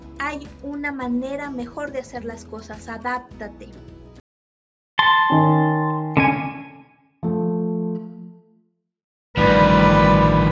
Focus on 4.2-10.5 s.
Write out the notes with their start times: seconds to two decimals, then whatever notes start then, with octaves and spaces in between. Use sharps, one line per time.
4.99 A5 C6
5.30 D#3 C#4
6.17 D3 C#4 G#5
7.23 F3 A3
9.37 A1 D#3 F3 G3 B4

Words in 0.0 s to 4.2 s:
hay una manera mejor de hacer las cosas. Adáptate